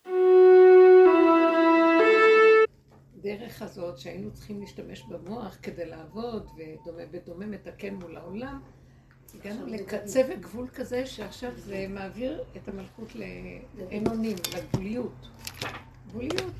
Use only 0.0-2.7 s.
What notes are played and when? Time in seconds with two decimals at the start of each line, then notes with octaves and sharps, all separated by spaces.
0.11 F#4
1.05 E4
1.52 E4
1.99 A4